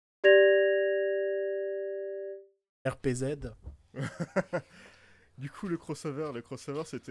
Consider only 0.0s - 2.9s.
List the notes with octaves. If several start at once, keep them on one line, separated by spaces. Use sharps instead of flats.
G4 D5 G#6 A#6 F7